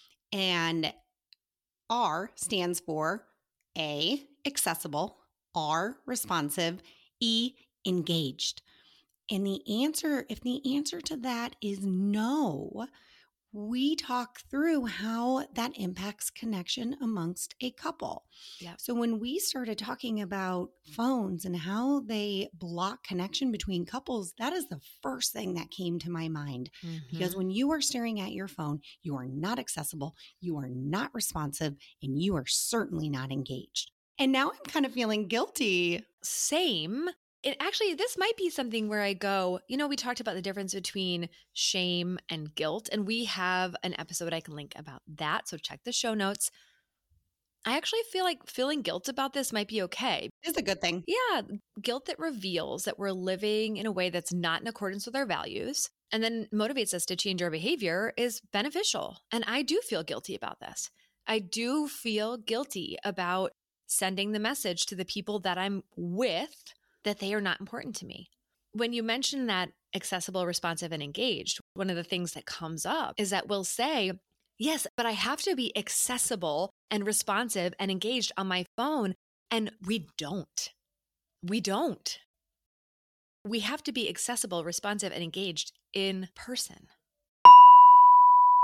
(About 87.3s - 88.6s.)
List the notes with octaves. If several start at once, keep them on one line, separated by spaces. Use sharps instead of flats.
B5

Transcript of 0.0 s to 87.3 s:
And R stands for A, accessible, R, responsive, E, engaged. And the answer, if the answer to that is no, we talk through how that impacts connection amongst a couple. Yeah. So when we started talking about phones and how they block connection between couples, that is the first thing that came to my mind. Because Mm-hmm. when you are staring at your phone, you are not accessible, you are not responsive, and you are certainly not engaged. And now I'm kind of feeling guilty. same. It actually, this might be something where I go, you know, we talked about the difference between shame and guilt, and we have an episode I can link about that. So check the show notes. I actually feel like feeling guilt about this might be okay. It's a good thing. Yeah, guilt that reveals that we're living in a way that's not in accordance with our values and then motivates us to change our behavior is beneficial. And I do feel guilty about this. I do feel guilty about sending the message to the people that I'm with that they are not important to me. When you mention that accessible, responsive, and engaged, one of the things that comes up is that we'll say, Yes, but I have to be accessible and responsive and engaged on my phone. And we don't. We don't. We have to be accessible, responsive, and engaged in person.